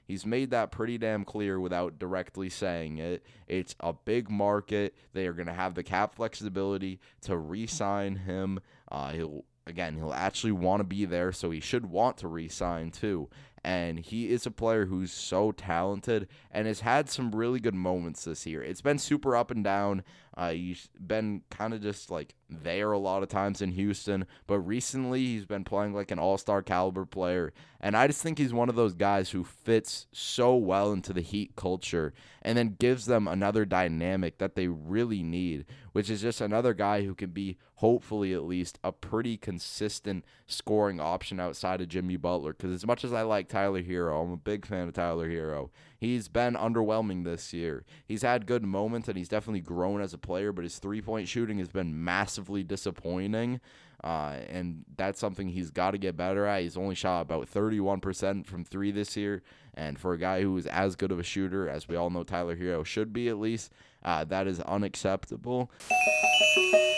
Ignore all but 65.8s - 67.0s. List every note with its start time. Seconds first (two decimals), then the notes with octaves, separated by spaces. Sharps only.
65.90 F#5 E7
66.01 D#7
66.07 D#5
66.12 D#7
66.23 F#5 E7
66.33 F#7
66.40 D#5 E7
66.54 F#4 F#7
66.64 E7
66.73 D#5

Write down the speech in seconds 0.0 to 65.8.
He's made that pretty damn clear without directly saying it. It's a big market. They are going to have the cap flexibility to re sign him. Uh, he'll again, he'll actually want to be there, so he should want to re-sign too. And he is a player who's so talented and has had some really good moments this year. It's been super up and down. Uh, he's been kind of just like there a lot of times in Houston, but recently he's been playing like an all star caliber player. And I just think he's one of those guys who fits so well into the Heat culture and then gives them another dynamic that they really need, which is just another guy who can be, hopefully at least, a pretty consistent scoring option outside of Jimmy Butler. Because as much as I like Tyler Herro, I'm a big fan of Tyler Herro. He's been underwhelming this year. He's had good moments and he's definitely grown as a player, but his three point shooting has been massively disappointing. Uh, and that's something he's got to get better at. He's only shot about 31% from three this year. And for a guy who is as good of a shooter as we all know Tyler Herro should be, at least, uh, that is unacceptable.